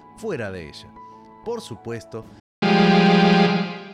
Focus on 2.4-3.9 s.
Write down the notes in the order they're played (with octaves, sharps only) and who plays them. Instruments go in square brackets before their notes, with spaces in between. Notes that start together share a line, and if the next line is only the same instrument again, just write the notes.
[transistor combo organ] F3 G3 G#3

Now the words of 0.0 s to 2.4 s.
fuera de ella. Por supuesto,